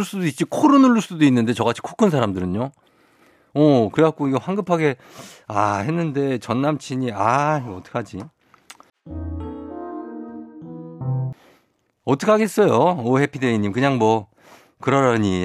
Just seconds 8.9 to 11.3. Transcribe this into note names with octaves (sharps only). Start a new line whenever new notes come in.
E2 E3 C#4 D#4
B3 A4
F4
A#3
E3 B3
C3 B3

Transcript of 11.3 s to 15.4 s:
어떡하겠어요 오 해피데이님 그냥 뭐 그러려니